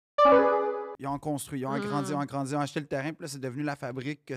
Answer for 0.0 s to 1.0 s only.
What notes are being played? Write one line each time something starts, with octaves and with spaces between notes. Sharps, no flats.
D5
C#4
B4
G#4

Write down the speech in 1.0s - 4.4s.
ils ont construit, ils ont agrandi, Mm. ils ont agrandi, ils ont acheté le terrain, puis là, c'est devenu la fabrique que